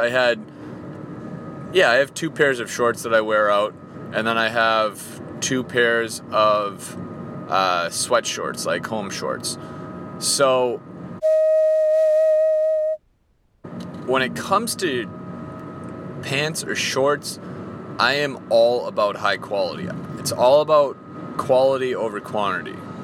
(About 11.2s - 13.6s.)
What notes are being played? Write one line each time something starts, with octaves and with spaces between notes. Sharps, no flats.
D#5